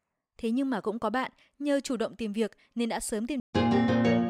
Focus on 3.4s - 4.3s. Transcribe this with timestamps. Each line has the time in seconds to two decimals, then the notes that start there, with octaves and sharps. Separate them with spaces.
3.55 A#2 G#4 C5
3.71 C4 G4 A#4
3.88 A#2 G#4 C5
4.04 F3 A#4 C#5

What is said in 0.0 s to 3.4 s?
Thế nhưng mà cũng có bạn nhờ chủ động tìm việc nên đã sớm tìm